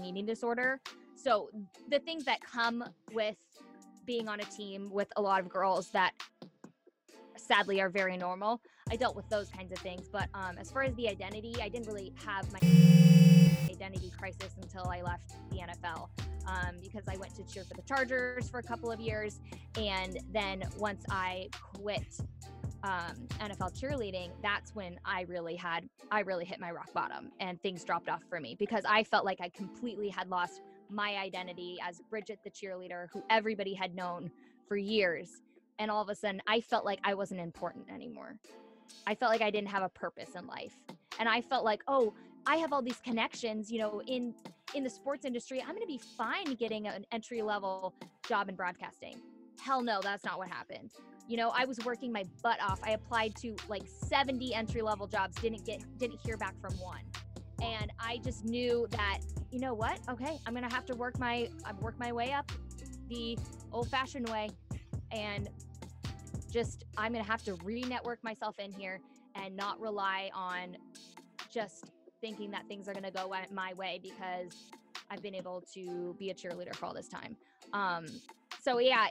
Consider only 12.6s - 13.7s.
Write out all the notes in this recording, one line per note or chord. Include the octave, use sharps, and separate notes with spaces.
D#3 F3